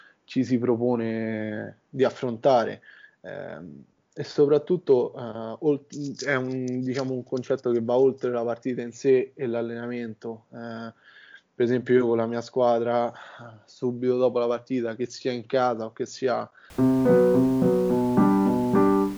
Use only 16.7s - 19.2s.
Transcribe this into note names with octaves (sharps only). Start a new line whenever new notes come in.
C3
F#3 B3
C3
F#3 B3
B2
G3 D4 G4
B2
G3 D4 G4